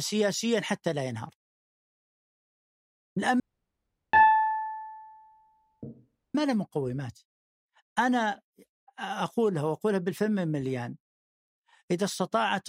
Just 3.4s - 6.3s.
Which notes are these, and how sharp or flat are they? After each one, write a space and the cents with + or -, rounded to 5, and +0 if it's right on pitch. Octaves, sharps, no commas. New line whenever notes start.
A5 -15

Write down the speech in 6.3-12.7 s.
ما له مقومات. أنا أقولها وأقولها بالفم مليان. إذا استطاعت